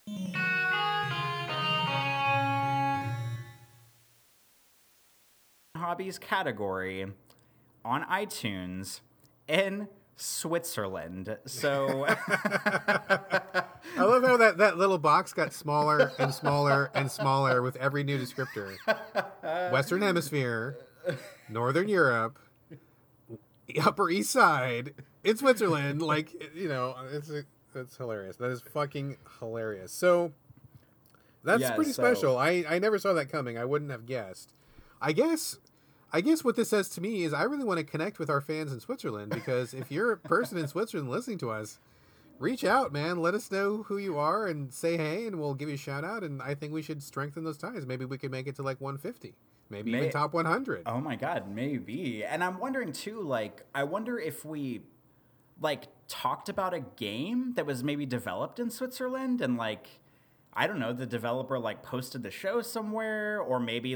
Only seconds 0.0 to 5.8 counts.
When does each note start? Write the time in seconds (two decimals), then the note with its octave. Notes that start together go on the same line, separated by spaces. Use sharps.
0.07 G#3
0.16 F#3
0.26 F3
0.35 D#3 F#4
0.73 G#4
1.03 C3
1.11 C#3 F4
1.49 C#3 D#4
1.62 F3
1.70 D#3
1.78 C#3
1.87 C3 C#4
2.26 A#2
2.63 C3
2.94 G#2
3.01 A#2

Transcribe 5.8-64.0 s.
hobbies category on iTunes in Switzerland. So I love how that, that little box got smaller and smaller and smaller with every new descriptor. Western Hemisphere, Northern Europe, Upper East Side, in Switzerland. Like you know, it's it's hilarious. That is fucking hilarious. So that's Yeah, pretty so- special. I I never saw that coming. I wouldn't have guessed. I guess. I guess what this says to me is I really want to connect with our fans in Switzerland because if you're a person in Switzerland listening to us, reach out, man. Let us know who you are and say hey, and we'll give you a shout out. And I think we should strengthen those ties. Maybe we could make it to like 150, maybe May- even top 100. Oh my god, maybe. And I'm wondering too, like, I wonder if we like talked about a game that was maybe developed in Switzerland and like I don't know, the developer like posted the show somewhere, or maybe